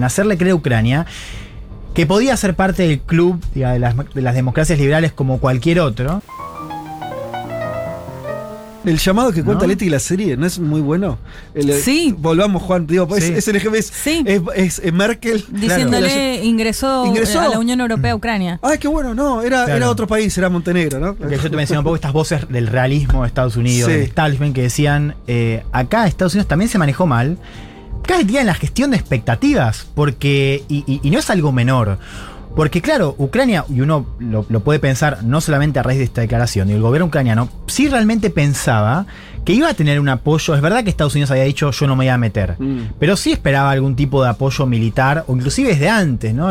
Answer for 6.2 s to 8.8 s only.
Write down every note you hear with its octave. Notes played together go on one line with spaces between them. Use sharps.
C6
E2 C#6
D6
D#3
G#5
D#3
G5
A#2 F#5
C5
C#5
A#2
F#5
A#1
E5
F2 D#5
E5
F2
C3
D5
A3 D#5
A3